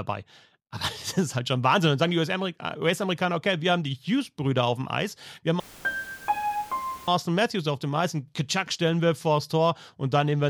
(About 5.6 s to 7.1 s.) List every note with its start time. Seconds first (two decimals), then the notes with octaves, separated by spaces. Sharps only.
5.85 G6
6.28 G#5
6.71 C6